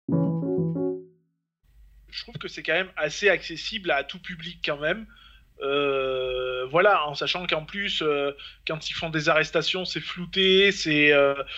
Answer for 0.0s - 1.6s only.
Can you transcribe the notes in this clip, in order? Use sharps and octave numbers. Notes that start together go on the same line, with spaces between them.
C#3 E3 C#4
E3
C#4 F#4
E3
C#4 F#4